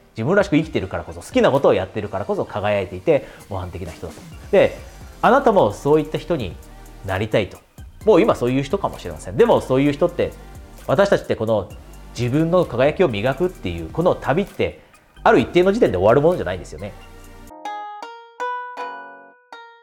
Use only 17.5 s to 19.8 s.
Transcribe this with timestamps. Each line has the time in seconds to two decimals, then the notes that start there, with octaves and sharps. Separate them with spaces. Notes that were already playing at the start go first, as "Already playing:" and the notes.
Already playing: F3 D#4
17.65 G#4
18.02 A#4
18.40 B4
18.77 C#3 F#3 A#3 B4
19.52 A#4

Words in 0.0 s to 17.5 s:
自分らしく生きてるからこそ、好きなことをやってるからこそ輝いていて模範的な人だと。で、あなたもそういった人になりたいと。もう今そういう人かもしれません。でもそういう人って、私たちってこの自分の輝きを磨くっていうこの旅ってある一定の時点で終わるものじゃないんですよね。